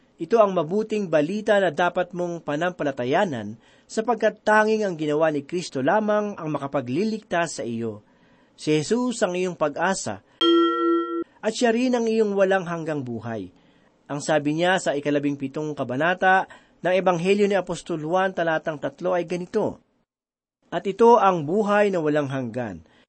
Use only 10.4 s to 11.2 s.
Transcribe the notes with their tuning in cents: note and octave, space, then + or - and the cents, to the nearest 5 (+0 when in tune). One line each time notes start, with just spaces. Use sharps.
E4 +45 A#4 +30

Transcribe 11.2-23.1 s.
at siya rin ang iyong walang hanggang buhay. Ang sabi niya sa ikalabing pitong kabanata ng Ebanghelyo ni Apostol Juan talatang tatlo ay ganito, At ito ang buhay na walang hanggan,